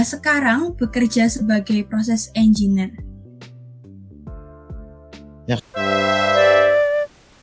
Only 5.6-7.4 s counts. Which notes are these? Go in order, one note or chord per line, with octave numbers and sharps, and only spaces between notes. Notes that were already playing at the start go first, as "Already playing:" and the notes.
G2 C5 E5
D5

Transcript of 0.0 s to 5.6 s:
sekarang bekerja sebagai proses engineer. Ya